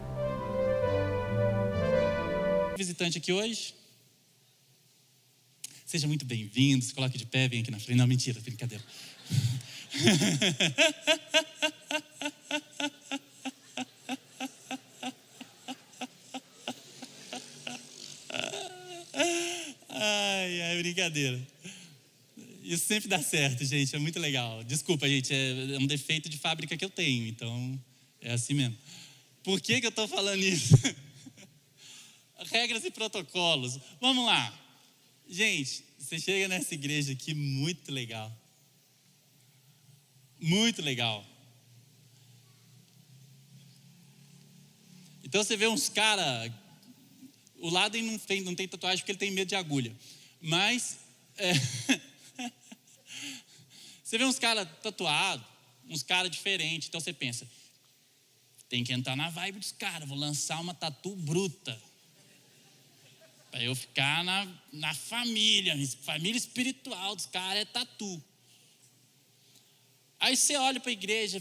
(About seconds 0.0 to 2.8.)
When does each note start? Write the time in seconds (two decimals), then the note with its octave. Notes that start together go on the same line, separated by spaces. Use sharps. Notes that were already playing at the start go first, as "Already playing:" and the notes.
Already playing: C2 C3 G3
0.15 D5
0.21 C5
0.36 A2 G3 B4
0.48 C5
0.58 C5
0.66 D5
0.70 C5
0.81 G2 D3 A3 B4 D5
1.26 A2 G3
1.71 F#2 E3 A3 D5
1.81 C5
1.91 B4 D5
2.16 F#2 E3 A3